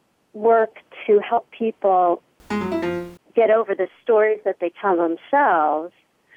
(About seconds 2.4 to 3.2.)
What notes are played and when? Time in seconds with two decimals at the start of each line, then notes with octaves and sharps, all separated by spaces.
2.50 G#3
2.61 F#3
2.72 E4
2.82 F3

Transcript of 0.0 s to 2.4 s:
work to help people